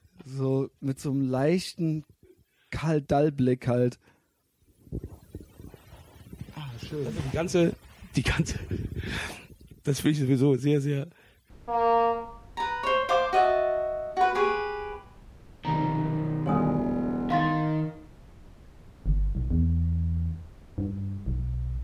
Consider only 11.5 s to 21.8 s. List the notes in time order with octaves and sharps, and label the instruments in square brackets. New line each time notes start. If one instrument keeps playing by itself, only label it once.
[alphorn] A#3
[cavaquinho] B4 A#5
C5 C#5
C5 F5 A5 D6
F#4 D#5 E5 A5
F#4 B4
G4 G#4 B4 C#6
[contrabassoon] F1 [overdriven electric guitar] B1 D#3 [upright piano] A#5
[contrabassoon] E1 [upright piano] D2 G2 [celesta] C#5 G#5 D#6
[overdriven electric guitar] D#3 [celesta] F5 C6 A6
[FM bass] G1
B1
E2
G2
B1